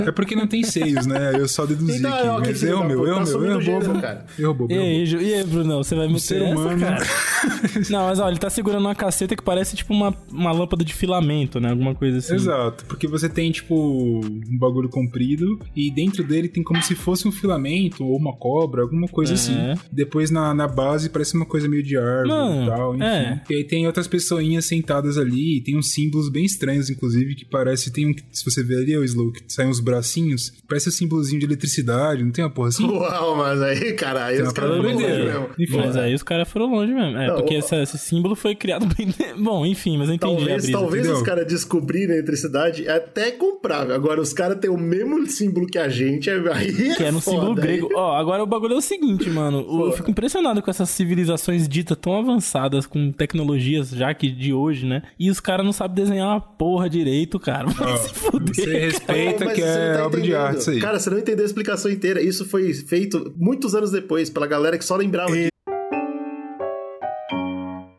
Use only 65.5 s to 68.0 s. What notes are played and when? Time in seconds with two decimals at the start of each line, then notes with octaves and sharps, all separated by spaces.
65.67 G4 F5
65.91 C#4 D4 A4 G5 D#7 E7
66.59 G4 C#5 D5 E5
67.02 D#5 F#5 G5
67.29 F#2 C#4 A#5 D7 G7